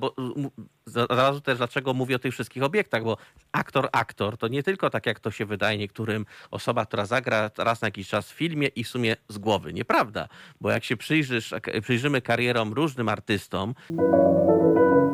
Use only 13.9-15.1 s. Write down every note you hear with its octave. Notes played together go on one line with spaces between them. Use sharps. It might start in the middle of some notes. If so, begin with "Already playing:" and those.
Already playing: E3
F#2 B4
F#2 C#5
E3 C#5
D5
E3 A4
E3 B4
F#2 B4
C#3 B4